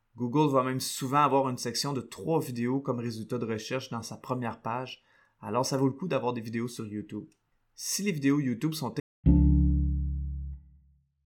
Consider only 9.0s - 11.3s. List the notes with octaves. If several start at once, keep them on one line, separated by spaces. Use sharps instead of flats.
C#2 F3 C#4 D4